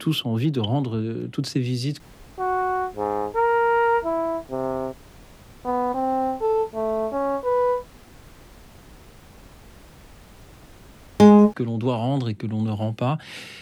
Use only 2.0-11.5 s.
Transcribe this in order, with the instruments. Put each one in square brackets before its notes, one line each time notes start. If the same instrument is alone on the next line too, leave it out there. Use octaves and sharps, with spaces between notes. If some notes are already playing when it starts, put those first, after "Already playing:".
[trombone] F#4
G#2
A#4
E4
C3
[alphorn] B3
C4
A4
A3
C#4
B4
[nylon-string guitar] G#3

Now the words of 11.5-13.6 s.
que l'on doit rendre et que l'on ne rend pas.